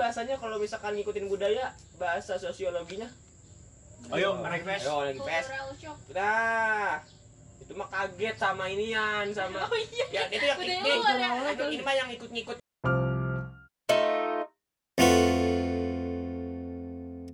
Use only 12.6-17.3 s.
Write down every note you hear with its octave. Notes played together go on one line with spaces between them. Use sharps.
C2 C3 F3 D6 F6
A3 D#4 F4
F2 A3 F4 F#4 B4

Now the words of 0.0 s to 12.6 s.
bahasanya kalau misalkan ngikutin budaya bahasa sosiologinya Ayo, naik pes. Ayo lagi pes Cultural shock. Nah, itu mah kaget sama inian sama Oh iya. ya itu yang ini, ya. itu ini mah yang ikut-ngikut